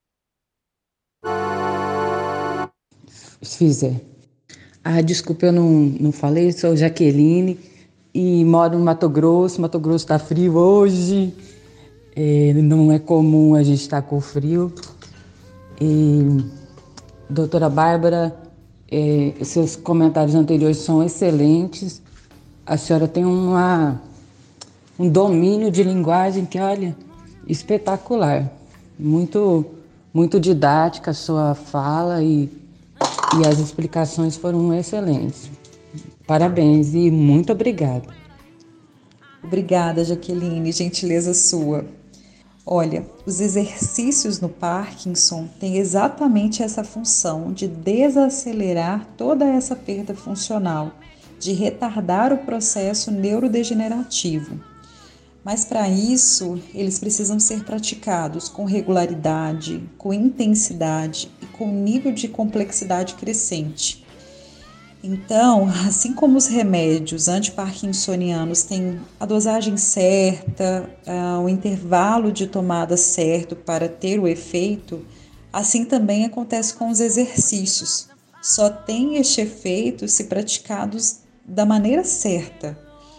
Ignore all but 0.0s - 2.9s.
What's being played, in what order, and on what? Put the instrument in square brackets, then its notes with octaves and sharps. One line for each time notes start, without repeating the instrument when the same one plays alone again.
[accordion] G2 D3 F4 F#4 A4 F#6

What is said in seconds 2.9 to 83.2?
fizer. Ah, desculpa, eu não, não falei, sou Jaqueline e moro no Mato Grosso. Mato Grosso está frio hoje, é, não é comum a gente estar tá com frio. E, doutora Bárbara, é, seus comentários anteriores são excelentes. A senhora tem uma, um domínio de linguagem que, olha, espetacular. Muito muito didática a sua fala e, e as explicações foram excelentes. Parabéns e muito obrigada. Obrigada, Jaqueline, gentileza sua. Olha, os exercícios no Parkinson têm exatamente essa função de desacelerar toda essa perda funcional, de retardar o processo neurodegenerativo. Mas para isso, eles precisam ser praticados com regularidade, com intensidade e com nível de complexidade crescente. Então, assim como os remédios antiparkinsonianos têm a dosagem certa, uh, o intervalo de tomada certo para ter o efeito, assim também acontece com os exercícios. Só tem este efeito se praticados da maneira certa.